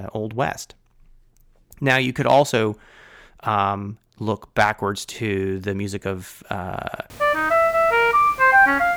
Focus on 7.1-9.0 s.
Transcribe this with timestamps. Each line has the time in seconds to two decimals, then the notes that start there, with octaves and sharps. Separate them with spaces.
7.20 D5
7.35 D#4
7.51 E5
7.74 E5
7.91 A#4
8.13 D6
8.39 C5
8.53 G5
8.67 C#4
8.80 F5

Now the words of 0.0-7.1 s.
uh, old west. Now you could also um, look backwards to the music of uh,